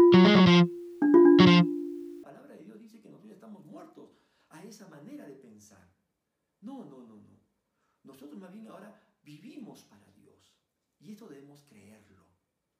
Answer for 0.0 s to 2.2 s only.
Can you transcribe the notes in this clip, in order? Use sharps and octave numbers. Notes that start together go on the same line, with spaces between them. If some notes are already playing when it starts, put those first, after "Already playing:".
Already playing: F4
F#3
G#3
F#3
F3
D4
F4
D4
F#3
F3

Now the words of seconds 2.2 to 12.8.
palabra de Dios dice que nosotros estamos muertos a esa manera de pensar. No, no, no, no. Nosotros más bien ahora vivimos para Dios y esto debemos creerlo.